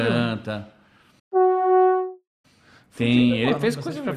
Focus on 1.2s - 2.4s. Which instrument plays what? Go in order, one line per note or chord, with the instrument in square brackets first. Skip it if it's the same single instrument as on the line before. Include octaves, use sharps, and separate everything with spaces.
[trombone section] F#4